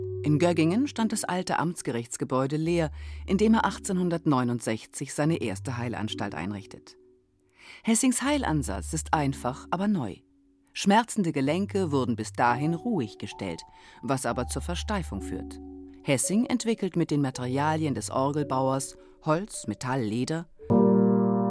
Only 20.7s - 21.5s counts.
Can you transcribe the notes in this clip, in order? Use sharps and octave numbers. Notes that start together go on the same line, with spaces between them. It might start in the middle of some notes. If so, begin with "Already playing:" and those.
Already playing: A#2 G3 A#3